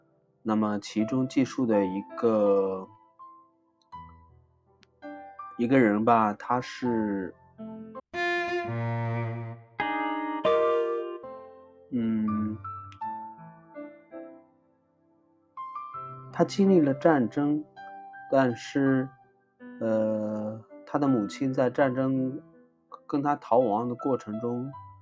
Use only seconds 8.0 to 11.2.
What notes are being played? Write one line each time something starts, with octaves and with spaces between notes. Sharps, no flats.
F4
A#2
D4 D#4 G#4
F4 G4 A#4 D#5 D6